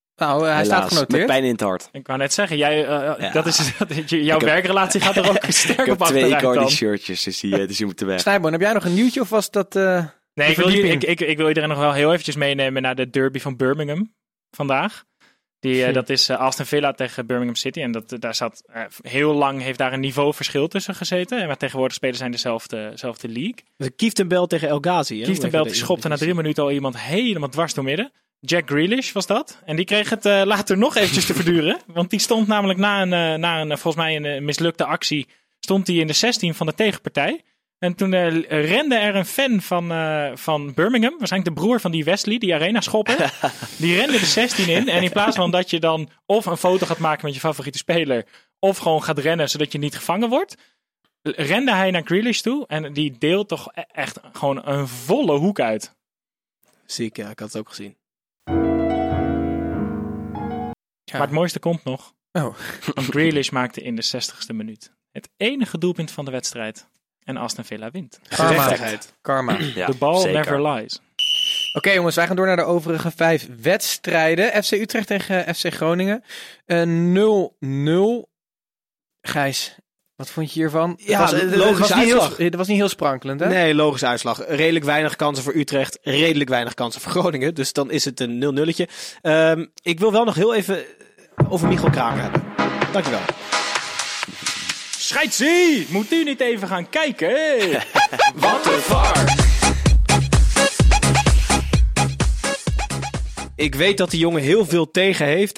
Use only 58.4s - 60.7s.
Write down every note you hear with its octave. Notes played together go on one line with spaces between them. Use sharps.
E2 C#3 E3 A#3 E4 F#5
E5
E5
F#5
E5
E2 C#3 E3 A#3 E4 F#5
G#2 D#3 A#3
G#2 D#3 A#3 G#5
F#5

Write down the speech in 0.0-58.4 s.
Nou, eh, hij Helaas, staat Met genoteerd. pijn in het hart. Ik wou net zeggen, jij, eh, Ja. dat is, jouw heb- werkrelatie gaat er ook sterk Ik heb op twee achteruit dan. Icardi shirtjes, dus die, eh, dus die moeten weg. Snijboon, heb jij nog een nieuwtje of was dat... eh, Nee, ik wil, ik, ik, ik wil iedereen nog wel heel eventjes meenemen naar de derby van Birmingham vandaag. Die, eh, dat is eh, Aston Villa tegen Birmingham City. En dat, daar zat eh, heel lang heeft daar een niveauverschil tussen gezeten. En maar tegenwoordig spelen zijn dezelfde, dezelfde league. Kieftenbelt tegen El Ghazi. die schopte na drie minuten al iemand helemaal dwars door midden. Jack Grealish was dat. En die kreeg het eh, later nog eventjes te verduren. Want die stond namelijk na een, eh, na een eh, volgens mij een mislukte actie, stond hij in de 16 van de tegenpartij. En toen rende er een fan van, van Birmingham, waarschijnlijk de broer van die Wesley, die arena schopper. die rende de 16 in. En in plaats van dat je dan of een foto gaat maken met je favoriete speler, of gewoon gaat rennen zodat je niet gevangen wordt, rende hij naar Grealish toe. En die deelt toch e- echt gewoon een volle hoek uit. Ziek, ja, ik had het ook gezien.